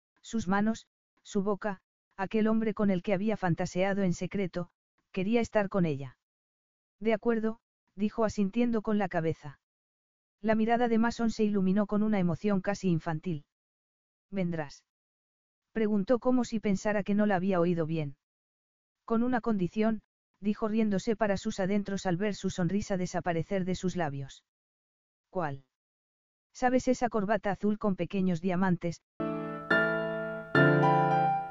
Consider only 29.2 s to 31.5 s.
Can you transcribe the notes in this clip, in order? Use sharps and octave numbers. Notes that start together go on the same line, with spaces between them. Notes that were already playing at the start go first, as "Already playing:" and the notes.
Already playing: E3 A3 D4 E6
E3 A3 E4 F6 A6
D3 F3 C4 E4 F6 A6
G5 B5
G5